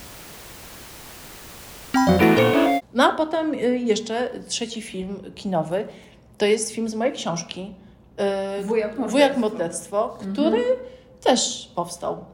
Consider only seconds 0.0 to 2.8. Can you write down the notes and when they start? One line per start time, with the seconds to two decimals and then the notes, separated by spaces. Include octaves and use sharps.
1.94 C4 G5 B5
2.07 F2 F#3 C4 D5 F5
2.20 D3 E3 A3 B3 E4 F#4 A#6 D7
2.37 A#2 A4 C5 C#7
2.53 C#4 D4 E4
2.66 F5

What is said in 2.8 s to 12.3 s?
No a potem y, jeszcze trzeci film kinowy, to jest film z mojej książki. y, Wujak morderstwo. Wujak morderstwo, Mhm. Też powstał.